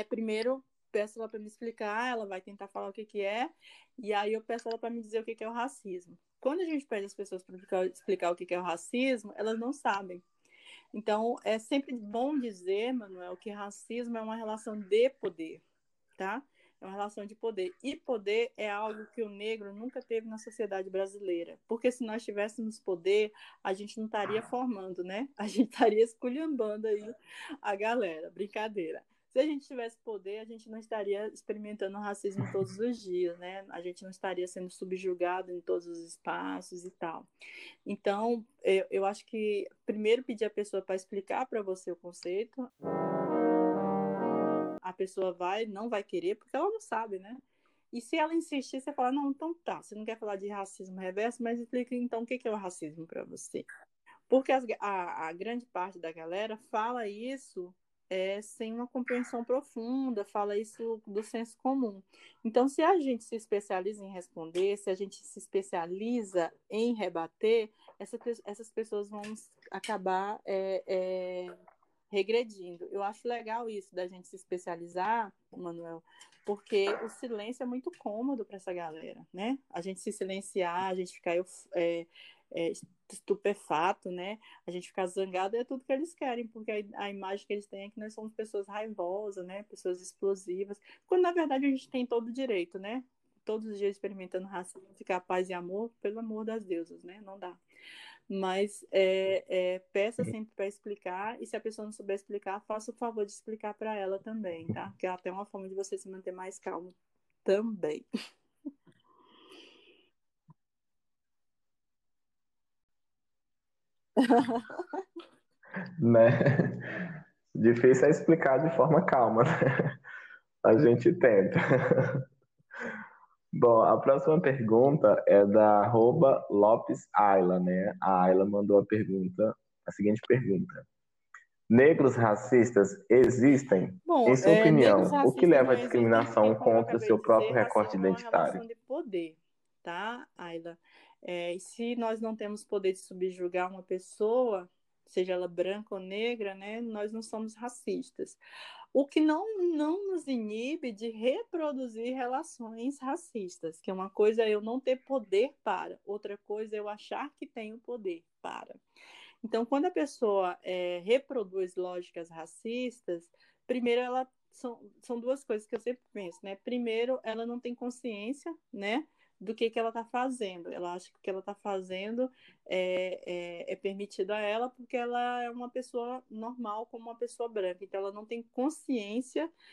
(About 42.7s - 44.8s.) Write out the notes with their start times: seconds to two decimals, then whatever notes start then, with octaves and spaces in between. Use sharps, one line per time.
42.82 F#2 C#3 E3 G3 C4
43.26 F#3 A#3 D#4
43.70 G2 D#3 G3
44.15 C#3 F#3 A#3 D#4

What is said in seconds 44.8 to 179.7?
a pessoa vai, não vai querer, porque ela não sabe, né? E se ela insistir, você fala, não, então tá, você não quer falar de racismo reverso, mas explica então o que é o racismo para você. Porque as, a, a grande parte da galera fala isso é, sem uma compreensão profunda, fala isso do senso comum. Então, se a gente se especializa em responder, se a gente se especializa em rebater, essa, essas pessoas vão acabar é, é, regredindo. Eu acho legal isso da gente se especializar, Manuel, porque o silêncio é muito cômodo para essa galera, né? A gente se silenciar, a gente ficar é, é, estupefato, né? A gente ficar zangado é tudo que eles querem, porque a, a, imagem que eles têm é que nós somos pessoas raivosas, né? Pessoas explosivas, quando na verdade a gente tem todo o direito, né? Todos os dias experimentando racismo, ficar paz e amor, pelo amor das deusas, né? Não dá. Mas é, é, peça sempre para explicar, e se a pessoa não souber explicar, faça o favor de explicar para ela também, tá? Que é até uma forma de você se manter mais calmo também. né? Difícil é explicar de forma calma, né? A gente tenta. Bom, a próxima pergunta é da arroba Lopes Ayla, né? A Ayla mandou a pergunta, a seguinte pergunta. Negros racistas existem? Bom, em sua é, opinião, o que leva à discriminação contra o seu próprio dizer, recorte identitário? de poder, tá, Ayla? É, e se nós não temos poder de subjugar uma pessoa, seja ela branca ou negra, né, nós não somos racistas. O que não, não nos inibe de reproduzir relações racistas, que é uma coisa é eu não ter poder para, outra coisa é eu achar que tenho poder para. Então, quando a pessoa é, reproduz lógicas racistas, primeiro ela são, são duas coisas que eu sempre penso, né? Primeiro, ela não tem consciência, né? Do que, que ela está fazendo. Ela acha que o que ela está fazendo é, é, é, permitido a ela porque ela é uma pessoa normal, como uma pessoa branca. Então, ela não tem consciência